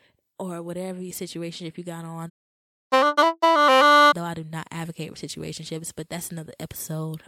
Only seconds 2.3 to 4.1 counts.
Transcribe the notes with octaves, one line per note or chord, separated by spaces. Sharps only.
C4
D4
D4
E4
E4
D4
C4
D4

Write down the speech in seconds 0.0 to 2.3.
or whatever your situation if you got on.